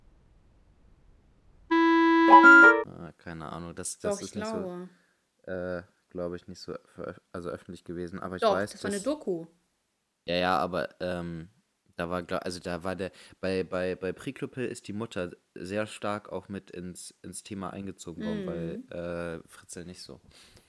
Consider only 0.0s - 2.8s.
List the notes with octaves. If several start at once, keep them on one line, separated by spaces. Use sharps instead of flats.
E4
C#5 G#5 B5
C#4 F6
A4 A#4 D5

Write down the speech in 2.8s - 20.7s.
Ah, keine Ahnung, das, das doch, ist nicht glaube. so, äh, glaube ich, nicht so also öffentlich gewesen. Aber ich doch, weiß, das war eine Doku. Ja, ja, aber ähm, da war, also da war der, bei, bei, bei Priklopil ist die Mutter sehr stark auch mit ins, ins Thema eingezogen worden, mhm. weil äh, Fritzel nicht so.